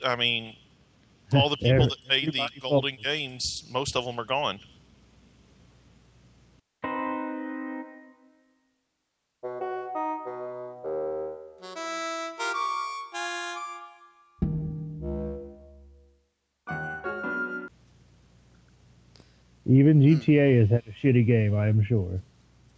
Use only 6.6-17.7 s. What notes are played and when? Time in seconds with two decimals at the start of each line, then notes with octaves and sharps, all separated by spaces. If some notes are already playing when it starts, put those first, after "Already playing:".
6.84 C4 D#4 B4 C5
9.43 B2
9.61 F#4
9.95 D#4
10.26 B2
10.84 D#2
11.61 F#3
11.76 E4
12.39 F4 G4 A#4
12.54 C#6 D6
13.14 F4 G#5
13.56 D6
14.42 D#3 D4
14.96 C#2
16.67 D#2 F#5 D6 F#6
17.04 G#3 F#4 C#5 F6
17.23 F#3 B3 D4